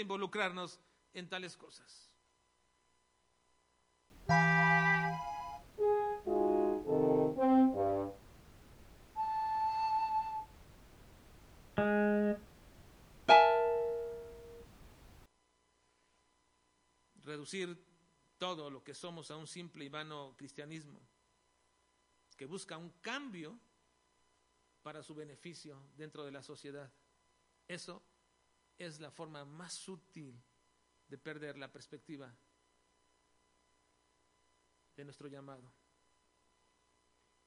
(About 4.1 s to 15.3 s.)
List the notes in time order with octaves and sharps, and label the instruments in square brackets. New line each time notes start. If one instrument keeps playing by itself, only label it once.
[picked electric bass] E3 [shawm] G4 [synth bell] F5 G#5 B5
[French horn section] G#4
G#3 D#4 F4 F#4 G#4
F2 C3 D#3 A4
C4
G2
[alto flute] A5
[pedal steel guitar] G#3
[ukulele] A#4 E5 G#5 A5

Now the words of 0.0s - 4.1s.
involucrarnos en tales cosas.